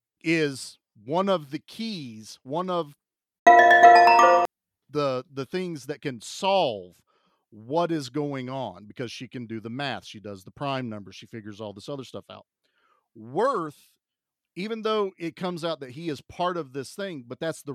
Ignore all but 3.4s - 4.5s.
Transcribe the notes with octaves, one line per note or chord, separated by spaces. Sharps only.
F4 A#4 F5
D#5
D#5
F4 A#4 F5
A5
A#5
F4 C5 D6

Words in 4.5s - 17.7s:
the the things that can solve what is going on because she can do the math, she does the prime numbers, she figures all this other stuff out. Worth, even though it comes out that he is part of this thing, but that's the